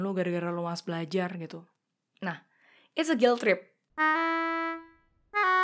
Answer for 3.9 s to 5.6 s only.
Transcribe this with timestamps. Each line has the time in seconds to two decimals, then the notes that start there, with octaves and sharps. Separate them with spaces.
3.99 D#4
4.15 E4
5.35 G#4
5.43 F#4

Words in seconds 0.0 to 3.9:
lu gara-gara lu malas belajar gitu. Nah, it's a guilt trip.